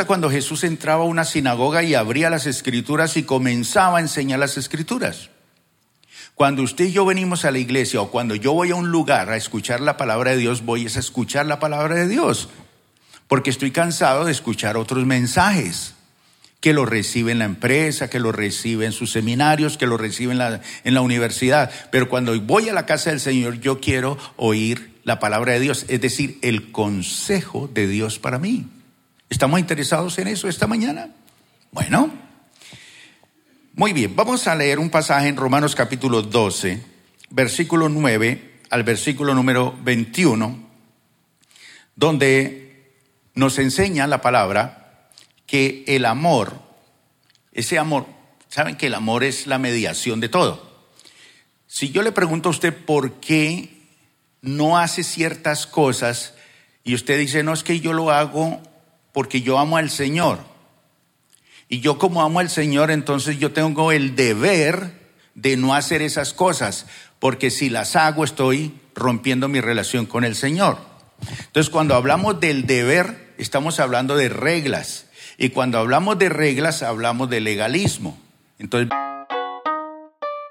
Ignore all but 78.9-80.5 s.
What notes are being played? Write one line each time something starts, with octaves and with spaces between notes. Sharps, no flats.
C#3 G#4
C#4 F#4 B4
D#4
D5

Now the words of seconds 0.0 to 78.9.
cuando Jesús entraba a una sinagoga y abría las escrituras y comenzaba a enseñar las escrituras. Cuando usted y yo venimos a la iglesia o cuando yo voy a un lugar a escuchar la palabra de Dios, voy a escuchar la palabra de Dios. Porque estoy cansado de escuchar otros mensajes que lo recibe en la empresa, que lo recibe en sus seminarios, que lo recibe en la, en la universidad. Pero cuando voy a la casa del Señor, yo quiero oír la palabra de Dios, es decir, el consejo de Dios para mí. ¿Estamos interesados en eso esta mañana? Bueno, muy bien, vamos a leer un pasaje en Romanos capítulo 12, versículo 9 al versículo número 21, donde nos enseña la palabra que el amor, ese amor, saben que el amor es la mediación de todo. Si yo le pregunto a usted por qué no hace ciertas cosas y usted dice, no es que yo lo hago porque yo amo al Señor. Y yo como amo al Señor, entonces yo tengo el deber de no hacer esas cosas, porque si las hago estoy rompiendo mi relación con el Señor. Entonces cuando hablamos del deber, estamos hablando de reglas. Y cuando hablamos de reglas, hablamos de legalismo. Entonces